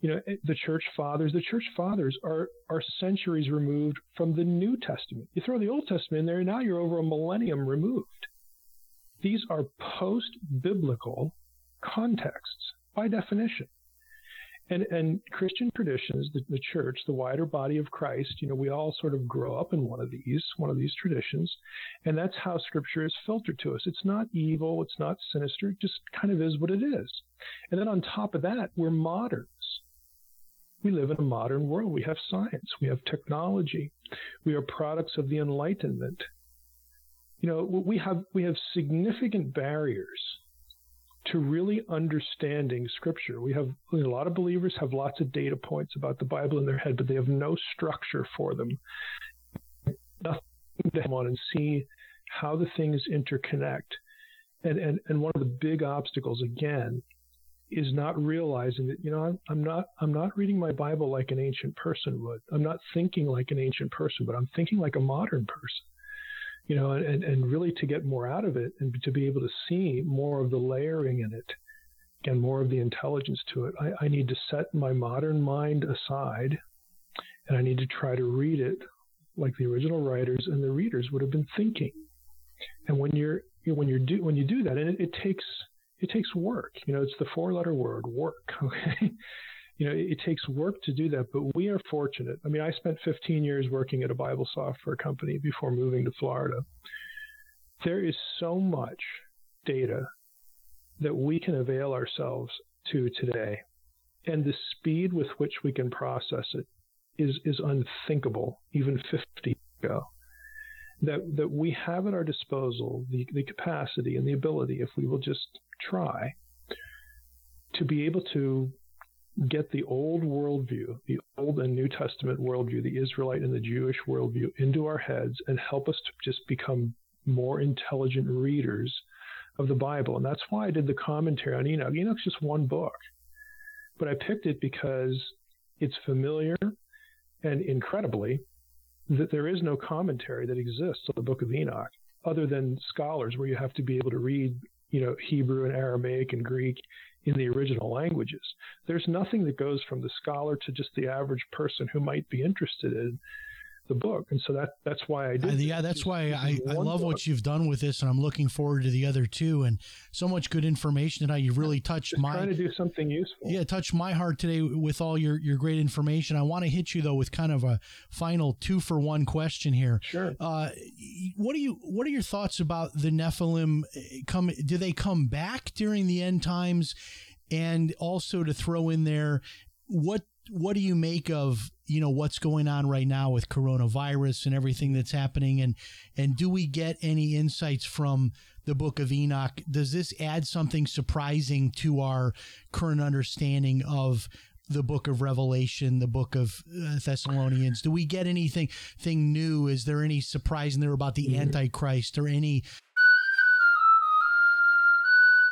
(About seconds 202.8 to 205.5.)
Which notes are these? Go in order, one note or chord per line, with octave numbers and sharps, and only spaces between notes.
F#6
G6
G6
F#6
F6
D#6
E6
D#6
F6
F#6